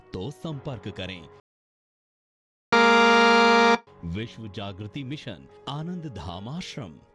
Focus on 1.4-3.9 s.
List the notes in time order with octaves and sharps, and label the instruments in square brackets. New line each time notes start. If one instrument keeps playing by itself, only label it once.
[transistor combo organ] G#3 A#3 A#4 F5 D6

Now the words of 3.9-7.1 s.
विश्व जागृति मिशन आनंद धाम आश्रम,